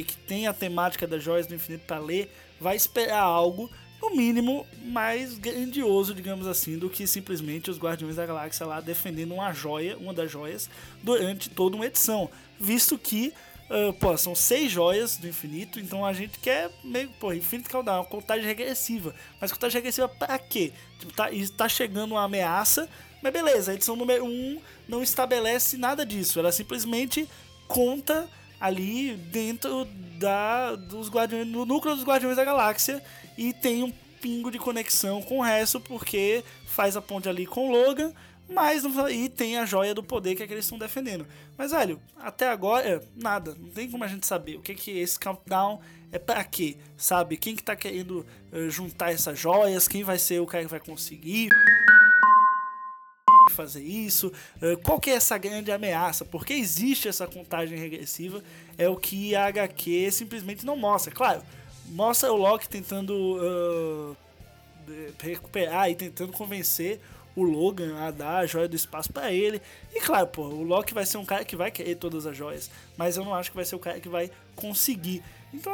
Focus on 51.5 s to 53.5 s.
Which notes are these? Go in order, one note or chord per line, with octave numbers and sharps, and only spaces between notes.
G#6
A#6
F#6
C6
C6